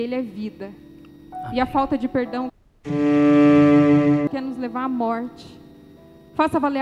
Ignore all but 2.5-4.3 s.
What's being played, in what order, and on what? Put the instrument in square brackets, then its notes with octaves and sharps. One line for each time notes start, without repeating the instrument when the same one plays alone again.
[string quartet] D3